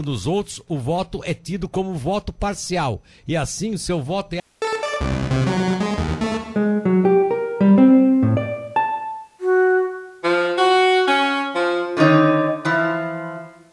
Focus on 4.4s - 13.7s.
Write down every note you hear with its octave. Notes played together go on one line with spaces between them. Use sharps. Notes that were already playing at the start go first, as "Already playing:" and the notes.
A4
D5
C2
C3
F#3
G#3
D#2
A3
G#3
F#3
G4
A#4
G3
C4
A2
D5
A5
F#4
F3
F#4
C#4
F3
D3 D#3 C4 D#4 C#5
E3 F3 E4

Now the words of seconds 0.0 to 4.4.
nos outros, o voto é tido como voto parcial e assim o seu voto é